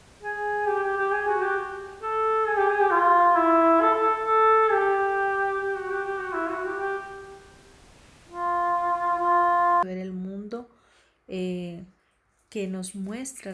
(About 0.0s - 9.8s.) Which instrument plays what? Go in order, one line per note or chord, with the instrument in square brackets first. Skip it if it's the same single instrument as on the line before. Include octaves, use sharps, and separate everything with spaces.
[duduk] G#4
G4
G4
G4
G#4
F#4
G4
A4
G#4
G4
G#4
G4
F4
E4
A4
A4
A4
G4
G4
F#4
G4
G4
F#4
E4
F#4
G4
G4
F4
F4